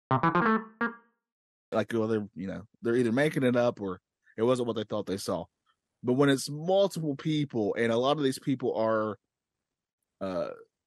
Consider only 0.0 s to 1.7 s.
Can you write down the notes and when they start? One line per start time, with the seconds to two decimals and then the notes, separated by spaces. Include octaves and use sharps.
0.11 C3
0.23 E3
0.35 F3
0.42 A#3
0.46 A3
0.81 A#3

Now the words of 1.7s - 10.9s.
Like well, they're you know they're either making it up or it wasn't what they thought they saw. But when it's multiple people, and a lot of these people are, uh,